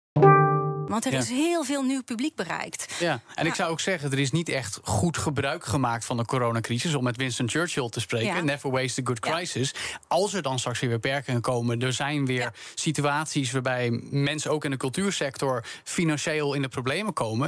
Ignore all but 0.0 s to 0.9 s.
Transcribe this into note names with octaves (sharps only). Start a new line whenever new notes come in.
D3 D#3 G4